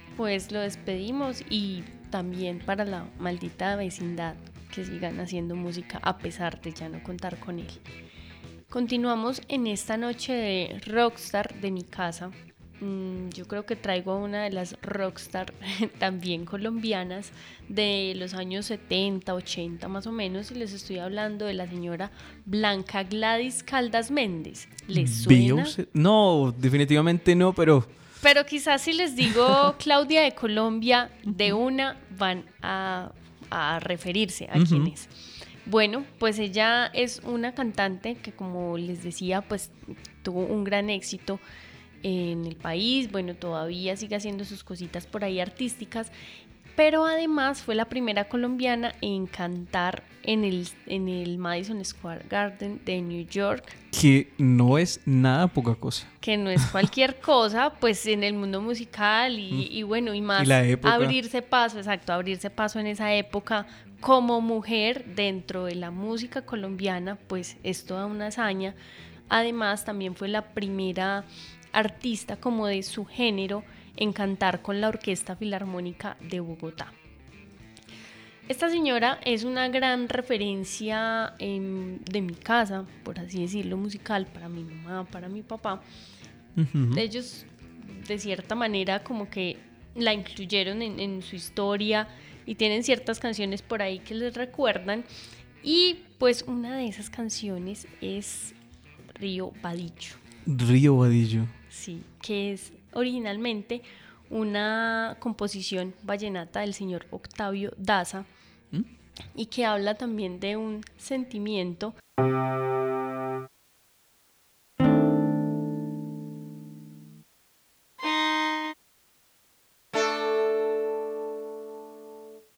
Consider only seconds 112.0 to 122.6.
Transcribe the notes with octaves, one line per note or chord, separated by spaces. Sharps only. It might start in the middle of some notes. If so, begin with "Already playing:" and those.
C3
D#3 A3 C4 D4
D#4 C6
A3 D4 A4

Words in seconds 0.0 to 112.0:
Pues lo despedimos y también para la maldita vecindad que sigan haciendo música a pesar de ya no contar con él. Continuamos en esta noche de Rockstar de mi casa. Mm, Yo creo que traigo a una de las rockstar también colombianas de los años 70, 80 más o menos y les estoy hablando de la señora Blanca Gladys Caldas Méndez. ¿Les suena? No, definitivamente no, pero Pero quizás si les digo Claudia de Colombia, de una van a, a referirse a quién es. Bueno, pues ella es una cantante que como les decía, pues tuvo un gran éxito en el país, bueno, todavía sigue haciendo sus cositas por ahí artísticas, pero además fue la primera colombiana en cantar en el, en el Madison Square Garden de New York que no es nada poca cosa. que no es cualquier cosa, pues en el mundo musical y, y bueno, y más Mm. Y la época. abrirse paso, exacto, abrirse paso en esa época como mujer dentro de la música colombiana, pues es toda una hazaña. Además, también fue la primera artista como de su género en cantar con la Orquesta Filarmónica de Bogotá. Esta señora es una gran referencia em, de mi casa, por así decirlo, musical, para mi mamá, para mi papá. Ellos, de cierta manera, como que la incluyeron en, en su historia y tienen ciertas canciones por ahí que les recuerdan. Y pues una de esas canciones es Río Vadillo. Río Vadillo. Sí, que es originalmente una composición vallenata del señor Octavio Daza ¿Mm? y que habla también de un sentimiento.